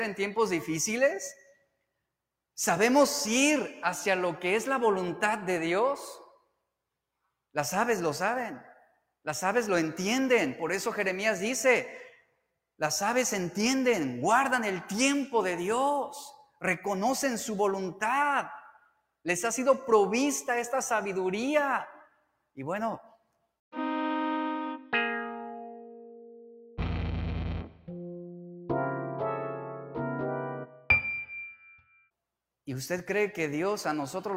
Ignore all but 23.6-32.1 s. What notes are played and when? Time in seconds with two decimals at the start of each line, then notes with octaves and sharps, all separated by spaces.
23.74 C4 D#4
24.93 A#3 G#4
26.78 G#1 E2
27.88 F3
28.69 C#3 C4 E4 F4 G4 A#4
29.19 G#4 A4 C#5 E5
29.95 C#3 B3 E4 A#4
30.19 D#4 G4 B4
30.90 D7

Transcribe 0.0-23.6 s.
en tiempos difíciles? ¿Sabemos ir hacia lo que es la voluntad de Dios? Las aves lo saben. Las aves lo entienden, por eso Jeremías dice, las aves entienden, guardan el tiempo de Dios, reconocen su voluntad, les ha sido provista esta sabiduría. Y bueno,